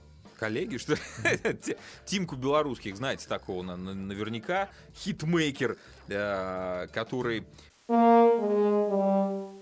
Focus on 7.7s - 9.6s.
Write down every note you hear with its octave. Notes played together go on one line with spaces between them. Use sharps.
A#3
G#3
G3